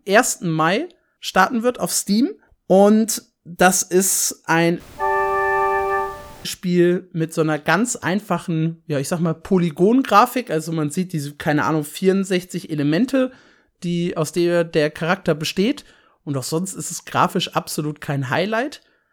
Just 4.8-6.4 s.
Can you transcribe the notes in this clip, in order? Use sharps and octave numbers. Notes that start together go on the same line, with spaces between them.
G4 D5 A5